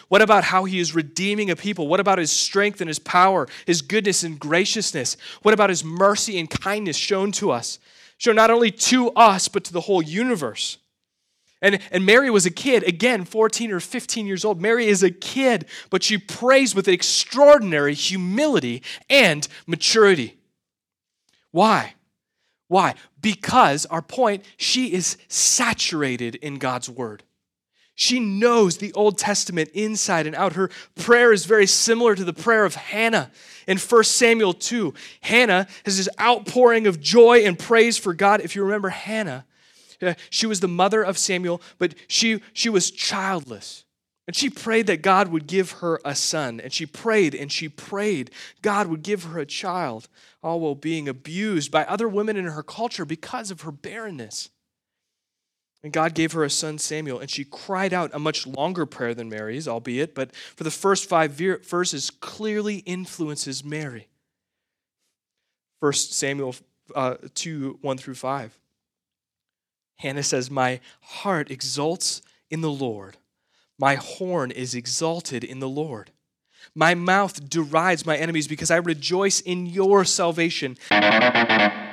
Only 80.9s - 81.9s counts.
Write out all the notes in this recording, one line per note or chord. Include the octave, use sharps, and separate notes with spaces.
G#2
G#2
A2
B2
A#2
A2
G#2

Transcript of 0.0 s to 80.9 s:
What about how He is redeeming a people? What about His strength and His power, His goodness and graciousness? What about His mercy and kindness shown to us? Shown not only to us, but to the whole universe. And, and Mary was a kid, again, 14 or 15 years old. Mary is a kid, but she prays with extraordinary humility and maturity. Why? Why? Because, our point, she is saturated in God's word. She knows the Old Testament inside and out. Her prayer is very similar to the prayer of Hannah in 1 Samuel 2. Hannah has this outpouring of joy and praise for God. If you remember Hannah, she was the mother of Samuel, but she, she was childless. And she prayed that God would give her a son. And she prayed and she prayed God would give her a child, all while being abused by other women in her culture because of her barrenness. And God gave her a son, Samuel, and she cried out a much longer prayer than Mary's, albeit, but for the first five verses clearly influences Mary. 1 Samuel uh, 2 1 through 5. Hannah says, My heart exults in the Lord. My horn is exalted in the Lord. My mouth derides my enemies because I rejoice in your salvation.